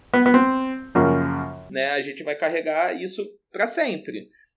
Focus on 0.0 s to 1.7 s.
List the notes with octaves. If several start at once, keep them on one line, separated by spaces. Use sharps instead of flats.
B3
B3
C4
F#2 C#3 F3 A#3